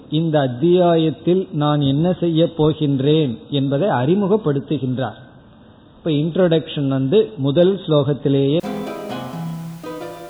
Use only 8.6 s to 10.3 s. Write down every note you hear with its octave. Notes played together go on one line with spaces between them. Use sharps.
E2 G#3 B3 C4 G4 F5
E4 G4 D5 D#5
F#2 C3 A#3 F#5 G#5 C6
E3
D#4 B4
F4 D5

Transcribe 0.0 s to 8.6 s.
இந்த அத்தியாயத்தில் நான் என்ன செய்ய போகின்றேன் என்பதை அறிமுகப்படுத்துகின்றார். இப்ப இன்ட்ரோடக்ஷன் வந்து முதல் ஸ்லோகத்திலேயே